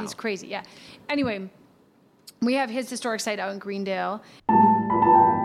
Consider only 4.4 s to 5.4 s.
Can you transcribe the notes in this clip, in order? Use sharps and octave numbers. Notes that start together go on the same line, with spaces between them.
A2 G3 A5
B5
A5
G5